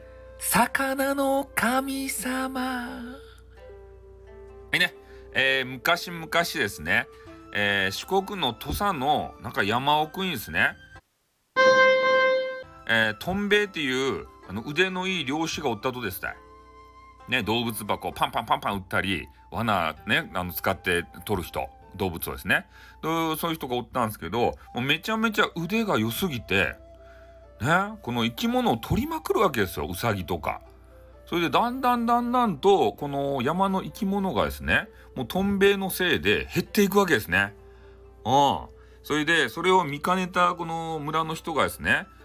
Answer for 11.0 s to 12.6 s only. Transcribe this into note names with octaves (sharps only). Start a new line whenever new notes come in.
C5
C5